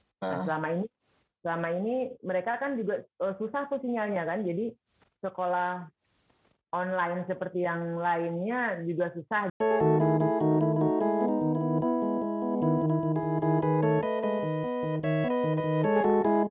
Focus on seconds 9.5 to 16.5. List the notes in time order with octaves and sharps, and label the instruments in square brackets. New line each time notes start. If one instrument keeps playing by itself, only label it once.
[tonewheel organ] A3 A4 C#5
G#4
D#3 F#4 A4
A3 E4 G#4
A3 E4 G#4
D#3 D#4 F#4
A3 E4
E4
A3 D#4 F#4
G#3 E4 G#4
B3
D#4
D#3
E4
B3
B3 E4
G#3
G#3
B3
D#3 E4
D#3
E4
D#3
E4 G#4
D#3
D#3 E4 G#4
D#3 G#4 B4
A3 A4 C#5
A3 B4 D#5
G#3 B4 D#5
D#3
B3
D#3
D#3 C#5 E5
B3
B4 D#5
D#3
B4 D#5
D#3
G#3 A4 C#5
G#4
G#3 F#4 A4
G#3 E4 G#4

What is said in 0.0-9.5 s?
Nah, selama ini selama ini mereka kan juga uh, susah tuh sinyalnya kan. Jadi sekolah online seperti yang lainnya juga susah.